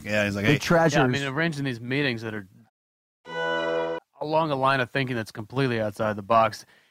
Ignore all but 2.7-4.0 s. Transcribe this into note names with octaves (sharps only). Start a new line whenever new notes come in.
E2 B4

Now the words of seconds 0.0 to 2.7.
Yeah, he's like, The hey, treasures. Yeah, I mean, arranging these meetings that are